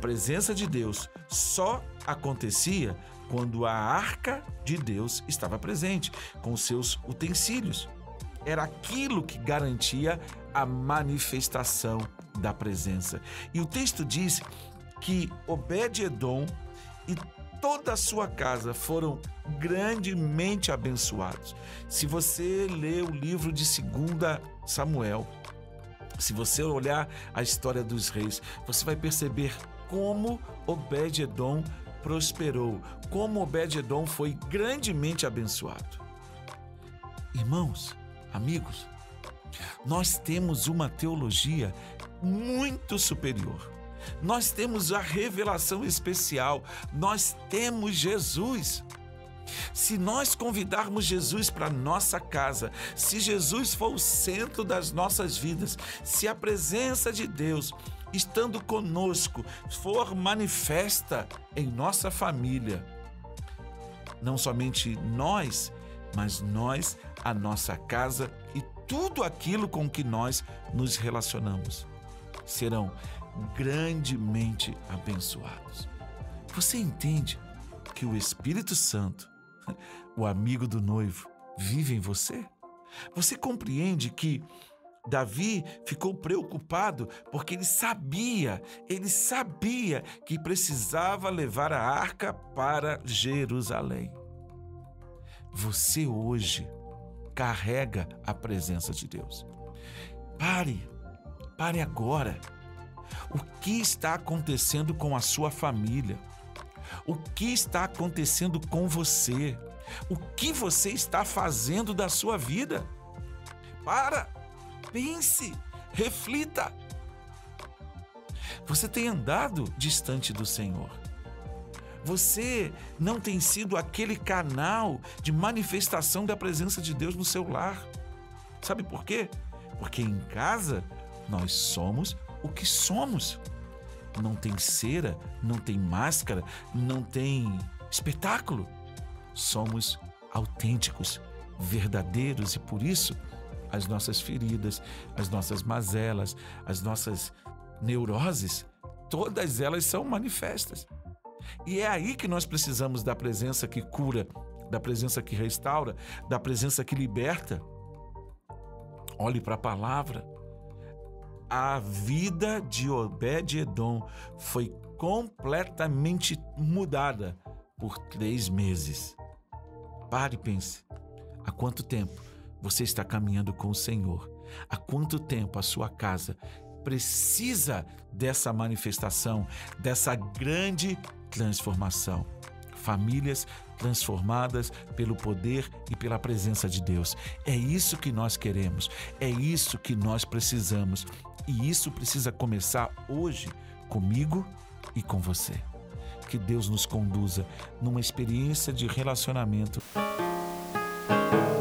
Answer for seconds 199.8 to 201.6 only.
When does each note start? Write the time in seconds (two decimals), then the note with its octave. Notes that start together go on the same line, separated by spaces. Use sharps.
199.95 G#3 C#4 D5
200.19 F3
200.75 G#4
201.09 D#3 G#3 C#4 C5
201.32 A2 D3 E3 G#3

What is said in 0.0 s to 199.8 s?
presença de Deus só acontecia quando a arca de Deus estava presente, com seus utensílios. Era aquilo que garantia a manifestação da presença. E o texto diz que Obed-Edom e toda a sua casa foram grandemente abençoados. Se você ler o livro de 2 Samuel, se você olhar a história dos reis, você vai perceber como Obed-Edom prosperou, como Obed-Edom foi grandemente abençoado. Irmãos, amigos, nós temos uma teologia muito superior nós temos a revelação especial, nós temos Jesus. Se nós convidarmos Jesus para nossa casa, se Jesus for o centro das nossas vidas, se a presença de Deus estando conosco for manifesta em nossa família, não somente nós, mas nós, a nossa casa e tudo aquilo com que nós nos relacionamos serão grandemente abençoados. Você entende que o Espírito Santo, o amigo do noivo, vive em você? Você compreende que Davi ficou preocupado porque ele sabia, ele sabia que precisava levar a arca para Jerusalém. Você hoje carrega a presença de Deus. Pare, pare agora o que está acontecendo com a sua família? O que está acontecendo com você? O que você está fazendo da sua vida? Para, pense, reflita. Você tem andado distante do Senhor. Você não tem sido aquele canal de manifestação da presença de Deus no seu lar. Sabe por quê? Porque em casa nós somos o que somos. Não tem cera, não tem máscara, não tem espetáculo. Somos autênticos, verdadeiros e por isso as nossas feridas, as nossas mazelas, as nossas neuroses, todas elas são manifestas. E é aí que nós precisamos da presença que cura, da presença que restaura, da presença que liberta. Olhe para a palavra a vida de Obed-Edom foi completamente mudada por três meses. Pare e pense: há quanto tempo você está caminhando com o Senhor? Há quanto tempo a sua casa precisa dessa manifestação, dessa grande transformação? famílias transformadas pelo poder e pela presença de Deus. É isso que nós queremos, é isso que nós precisamos. E isso precisa começar hoje comigo e com você que Deus nos conduza numa experiência de relacionamento